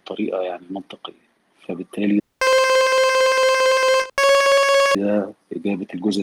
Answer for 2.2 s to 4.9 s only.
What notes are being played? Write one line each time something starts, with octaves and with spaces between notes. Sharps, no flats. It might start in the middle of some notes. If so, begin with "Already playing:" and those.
C5
C#5